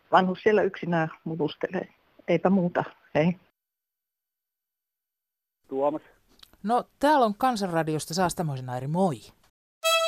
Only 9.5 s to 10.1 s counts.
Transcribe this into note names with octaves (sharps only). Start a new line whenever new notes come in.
E5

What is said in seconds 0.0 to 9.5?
vanhus siellä yksinään mulustelee. Eipä muuta, ei. Tuomas. No, täällä on Kansanradiosta Saastamoisen Airi, moi.